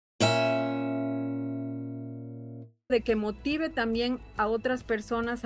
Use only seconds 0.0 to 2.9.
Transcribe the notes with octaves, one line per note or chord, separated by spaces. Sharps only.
A#2 C#4 E5 G#5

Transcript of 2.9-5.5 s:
de que motive también a otras personas,